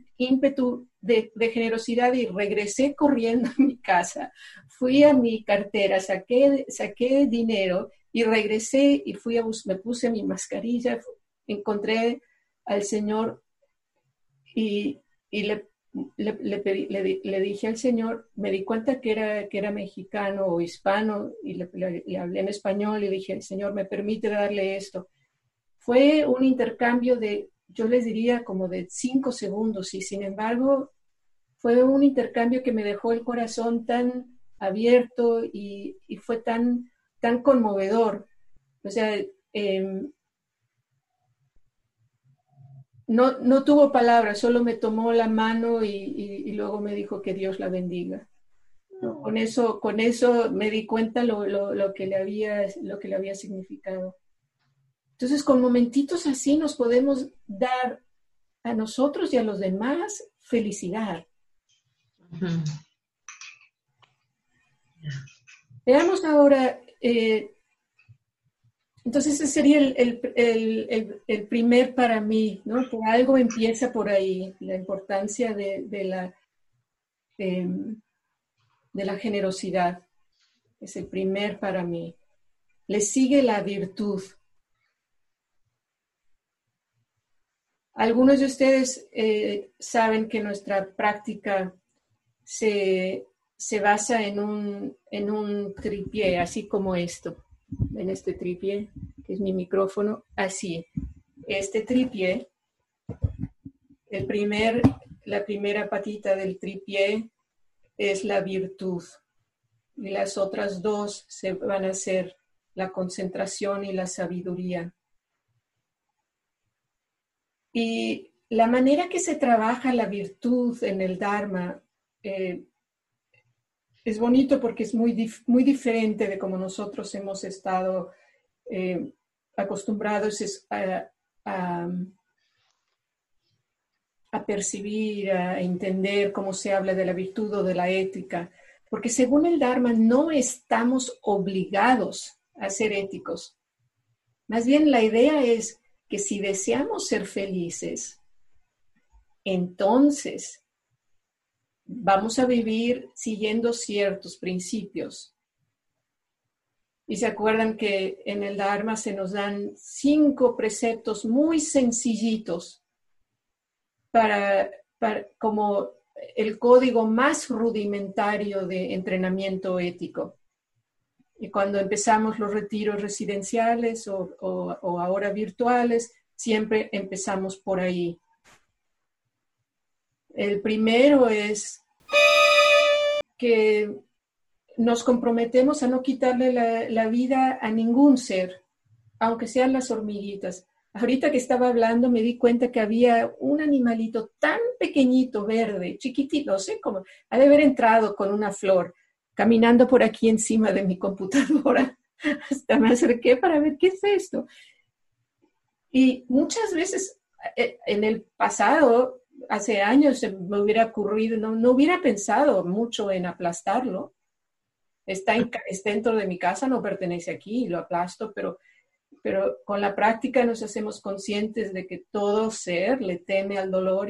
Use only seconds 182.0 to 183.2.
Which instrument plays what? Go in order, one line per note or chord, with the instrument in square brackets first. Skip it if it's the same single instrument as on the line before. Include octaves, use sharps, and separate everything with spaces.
[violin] D5 [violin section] E5 D#6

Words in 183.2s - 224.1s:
que nos comprometemos a no quitarle la, vida a ningún ser, aunque sean las hormiguitas. Ahorita que estaba hablando me di cuenta que había un animalito tan pequeñito, verde, chiquitito, no sé cómo, ha de haber entrado con una flor, caminando por aquí encima de mi computadora. Hasta me acerqué para ver qué es esto. Y muchas veces eh, en el pasado hace años me hubiera ocurrido, no, hubiera pensado mucho en aplastarlo. Está, dentro de mi casa, no pertenece aquí, lo aplasto, pero, pero con la práctica nos hacemos conscientes de que todo ser le teme al dolor